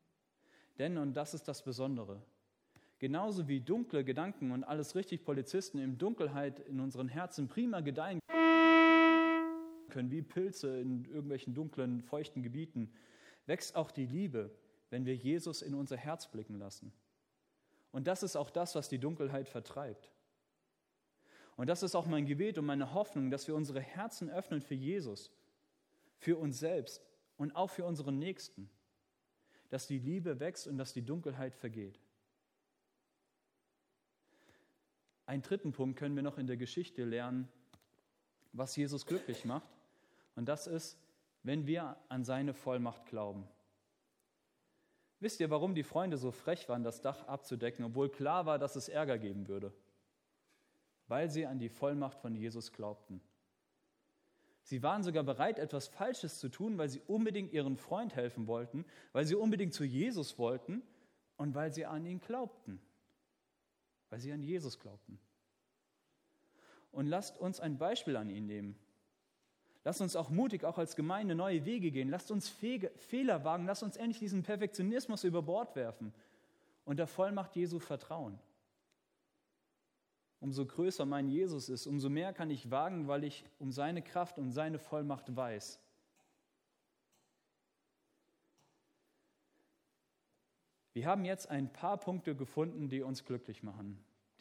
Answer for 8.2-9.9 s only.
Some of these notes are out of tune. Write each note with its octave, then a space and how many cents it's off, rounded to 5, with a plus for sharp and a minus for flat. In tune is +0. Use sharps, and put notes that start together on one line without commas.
E4 -20